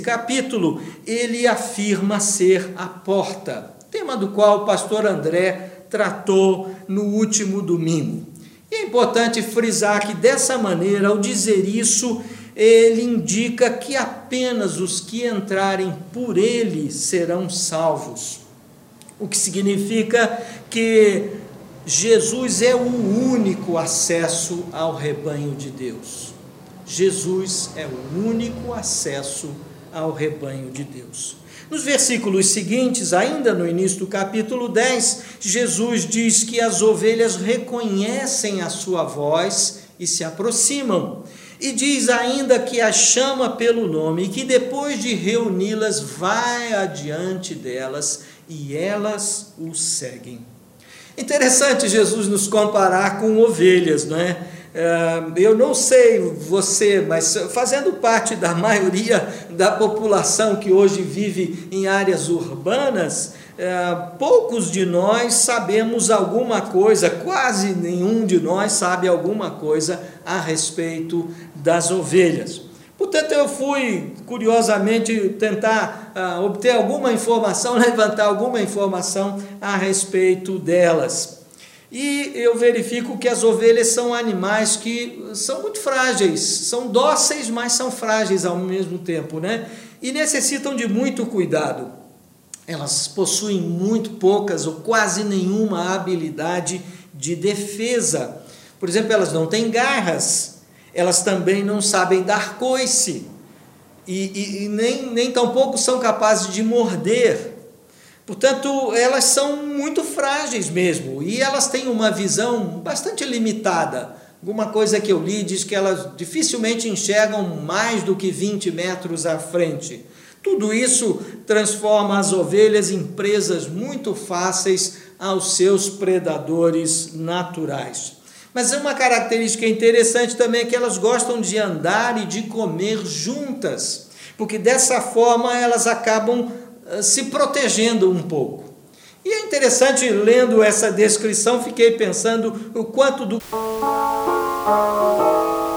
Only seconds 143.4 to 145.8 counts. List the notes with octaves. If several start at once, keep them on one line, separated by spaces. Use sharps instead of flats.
A3
A3 C#4
F4 G4 A#4
G#3 C#4 D#5
F#3
E3 A4 D#5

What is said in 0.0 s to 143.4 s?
capítulo, ele afirma ser a porta, tema do qual o pastor André tratou no último domingo. E é importante frisar que dessa maneira, ao dizer isso, ele indica que apenas os que entrarem por ele serão salvos. O que significa que Jesus é o único acesso ao rebanho de Deus. Jesus é o único acesso ao rebanho de Deus. Nos versículos seguintes, ainda no início do capítulo 10, Jesus diz que as ovelhas reconhecem a sua voz e se aproximam. E diz ainda que a chama pelo nome e que depois de reuni-las vai adiante delas e elas o seguem. Interessante Jesus nos comparar com ovelhas, não é? É? Eu não sei você, mas fazendo parte da maioria da população que hoje vive em áreas urbanas, é, poucos de nós sabemos alguma coisa, quase nenhum de nós sabe alguma coisa a respeito das ovelhas. Portanto, eu fui curiosamente tentar uh, obter alguma informação, levantar alguma informação a respeito delas. E eu verifico que as ovelhas são animais que são muito frágeis, são dóceis, mas são frágeis ao mesmo tempo, né? E necessitam de muito cuidado. Elas possuem muito poucas ou quase nenhuma habilidade de defesa. Por exemplo, elas não têm garras, elas também não sabem dar coice, e, e, e nem, nem tampouco são capazes de morder. Portanto, elas são muito frágeis mesmo, e elas têm uma visão bastante limitada. Alguma coisa que eu li diz que elas dificilmente enxergam mais do que 20 metros à frente. Tudo isso transforma as ovelhas em presas muito fáceis aos seus predadores naturais. Mas uma característica interessante também é que elas gostam de andar e de comer juntas, porque dessa forma elas acabam se protegendo um pouco. E é interessante, lendo essa descrição, fiquei pensando o quanto do